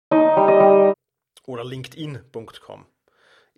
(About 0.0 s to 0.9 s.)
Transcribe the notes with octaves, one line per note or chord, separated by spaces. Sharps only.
D#4 D#5
G3
D#5
G3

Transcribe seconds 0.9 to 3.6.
oder linkedin.com